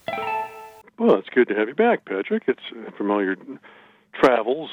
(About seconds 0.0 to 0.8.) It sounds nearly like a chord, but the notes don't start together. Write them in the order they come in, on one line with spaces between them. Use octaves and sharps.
E5 G5 A4 A#5 A5